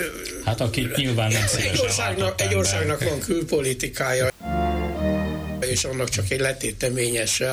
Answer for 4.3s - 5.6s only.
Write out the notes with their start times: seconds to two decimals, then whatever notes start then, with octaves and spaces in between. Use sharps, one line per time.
4.42 D2 D3 F3 F5
4.95 D#2 D#3 G3 D#5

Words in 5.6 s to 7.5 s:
és annak csak egy letéteményese,